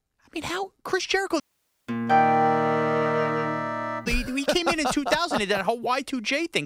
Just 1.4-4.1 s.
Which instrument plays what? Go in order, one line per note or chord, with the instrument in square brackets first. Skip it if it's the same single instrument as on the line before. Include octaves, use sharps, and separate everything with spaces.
[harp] A#2
[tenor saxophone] D#3 [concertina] D#4 D5 E5 [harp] G5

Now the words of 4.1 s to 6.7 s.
He, he came in in 2000 and that whole Y2J thing.